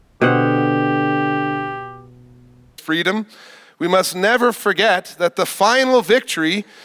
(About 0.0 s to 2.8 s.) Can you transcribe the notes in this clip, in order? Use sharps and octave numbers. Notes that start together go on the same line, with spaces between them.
B2 D3 G4 C5 F#5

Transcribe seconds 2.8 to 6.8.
freedom, we must never forget that the final victory